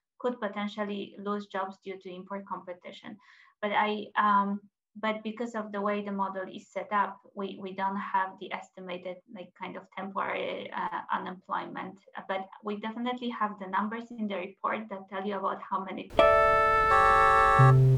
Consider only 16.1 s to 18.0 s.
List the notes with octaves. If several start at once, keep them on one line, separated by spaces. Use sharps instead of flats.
A4 D5 E5
G4 C#5
C3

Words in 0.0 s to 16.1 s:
could potentially lose jobs due to import competition. But I, um, but because of the way the model is set up, we, we don't have the estimated like kind of temporary uh, unemployment. But we definitely have the numbers in the report that tell you about how many